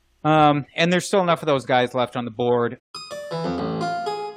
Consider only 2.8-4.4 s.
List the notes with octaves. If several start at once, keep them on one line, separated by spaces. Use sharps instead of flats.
D#6
D5
E3
F2
A1
F4
G#4